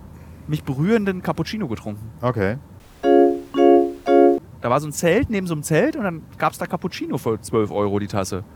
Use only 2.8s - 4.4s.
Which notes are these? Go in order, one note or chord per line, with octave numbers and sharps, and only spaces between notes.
C#4 F4 G#4 C#5 F5
C#4 F4 G#4 C#5 F5
C#4 F4 G#4 C#5 F5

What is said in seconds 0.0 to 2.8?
mich berührenden Cappuccino getrunken. Okay.